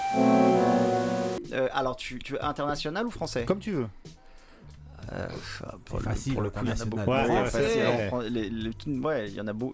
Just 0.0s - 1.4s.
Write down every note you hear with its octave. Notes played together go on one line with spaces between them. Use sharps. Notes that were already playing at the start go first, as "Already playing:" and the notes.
Already playing: G5
B2 F#3 A3 C4
A#2 F#3 B3
A#2 F#3 B3